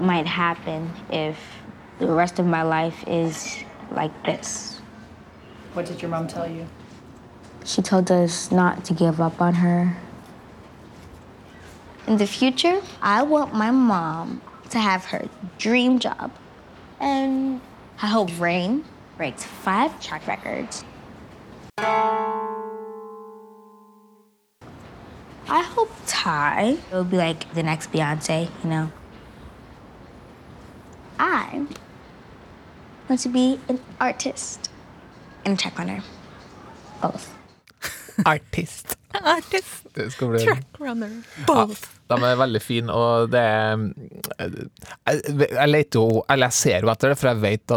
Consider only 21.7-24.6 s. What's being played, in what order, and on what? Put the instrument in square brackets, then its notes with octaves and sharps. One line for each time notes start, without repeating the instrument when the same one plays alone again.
[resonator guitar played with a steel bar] G#3 A3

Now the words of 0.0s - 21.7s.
might happen if the rest of my life is like this. What did your mom tell you? She told us not to give up on her. In the future, I want my mom to have her dream job. And I hope Rain breaks five track records.